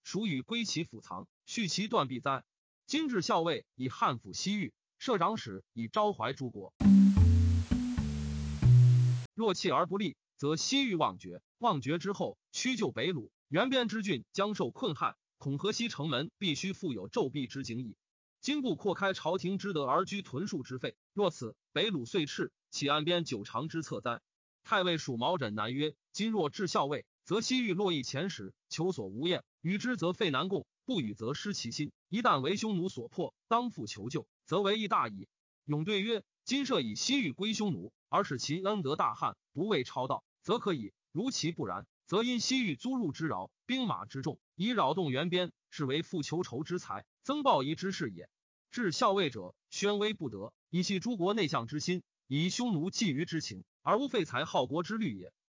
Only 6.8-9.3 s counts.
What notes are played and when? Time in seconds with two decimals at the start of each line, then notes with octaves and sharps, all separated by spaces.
6.81 G3 C4
7.17 F2 A#3
7.71 B3
7.97 D2
8.62 B2 D#4